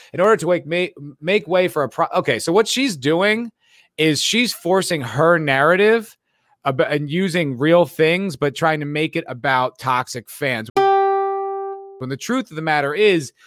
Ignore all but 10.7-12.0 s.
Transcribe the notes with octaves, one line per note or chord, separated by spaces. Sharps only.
G4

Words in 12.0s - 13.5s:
When the truth of the matter is,